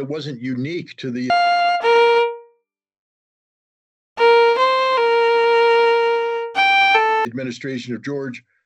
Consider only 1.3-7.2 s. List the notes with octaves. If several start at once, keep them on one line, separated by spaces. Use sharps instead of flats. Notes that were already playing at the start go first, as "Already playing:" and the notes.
Already playing: F5
A#4
A#4
C5
A#4
G5
A4